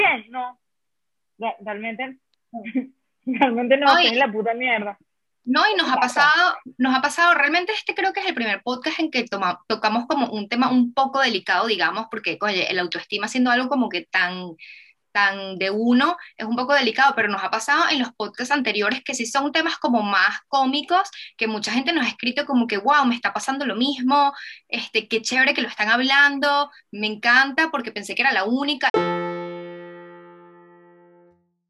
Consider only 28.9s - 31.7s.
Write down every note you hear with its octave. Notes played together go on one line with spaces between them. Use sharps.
F3 A4